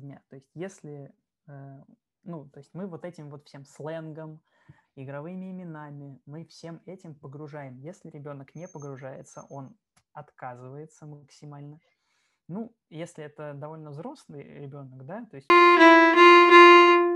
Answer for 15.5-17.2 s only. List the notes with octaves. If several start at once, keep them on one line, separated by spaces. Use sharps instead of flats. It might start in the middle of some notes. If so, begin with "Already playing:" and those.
Already playing: F4
E4
F4
F4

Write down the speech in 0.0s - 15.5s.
дня. То есть если, э, ну, то есть мы вот этим вот всем сленгом, игровыми именами, мы всем этим погружаем. Если ребенок не погружается, он отказывается максимально. Ну, если это довольно взрослый ребенок, да, то есть